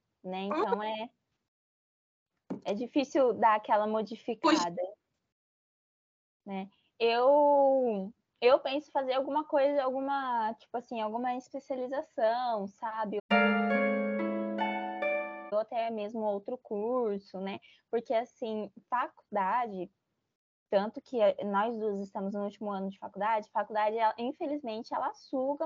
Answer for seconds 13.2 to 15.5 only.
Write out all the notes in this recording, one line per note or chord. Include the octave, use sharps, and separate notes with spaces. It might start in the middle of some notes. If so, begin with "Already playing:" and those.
G#3 A4 A#4 D5 F5
C4 C#5
E4
F#5 A5
D5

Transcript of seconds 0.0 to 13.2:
né? Então, uhum. é é difícil dar aquela modificada. Né? Eu eu penso fazer alguma coisa, alguma, tipo assim, alguma especialização, sabe?